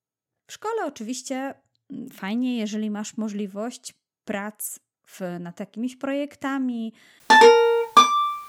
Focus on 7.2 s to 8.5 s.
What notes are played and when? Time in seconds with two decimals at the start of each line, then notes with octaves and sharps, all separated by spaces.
7.30 A5
7.41 A#4
7.97 D6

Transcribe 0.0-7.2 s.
W szkole oczywiście mm, fajnie, jeżeli masz możliwość prac w, nad jakimiś projektami